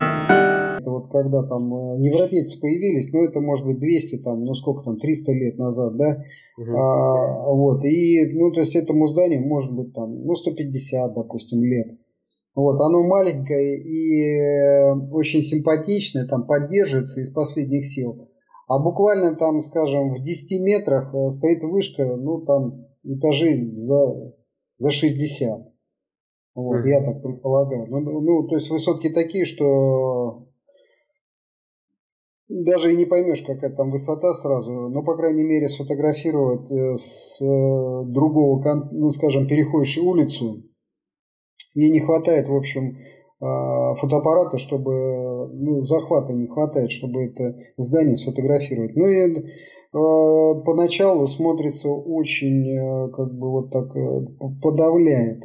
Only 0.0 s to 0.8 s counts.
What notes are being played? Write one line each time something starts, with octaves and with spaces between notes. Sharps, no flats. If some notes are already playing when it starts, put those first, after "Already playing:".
Already playing: D#3 E5
G3 F#5